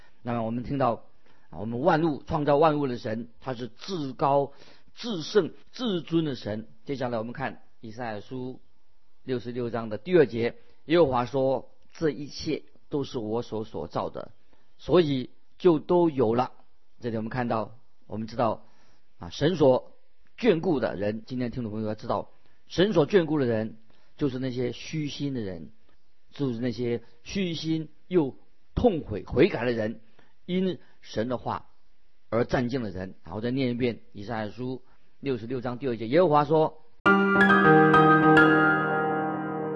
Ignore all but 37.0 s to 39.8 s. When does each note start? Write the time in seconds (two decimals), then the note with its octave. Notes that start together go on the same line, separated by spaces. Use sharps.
37.06 G3 D6 F6
37.35 G3
37.41 G#6
37.49 D#6 G6
37.64 D#3
37.93 D#3 D#6 G6
38.23 D#3
38.37 F6 G#6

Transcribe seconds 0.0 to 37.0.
那么我们听到我们万物创造万物的神，他是至高。至圣至尊的神。接下来我们看以赛亚书六十六章的第二节，耶和华说：“这一切都是我所所造的，所以就都有了。”这里我们看到，我们知道啊，神所眷顾的人。今天听众朋友要知道，神所眷顾的人，就是那些虚心的人，就是那些虚心又痛悔悔改的人，因神的话。而战敬的人，然后再念一遍以赛亚书六十六章第二节，耶和华说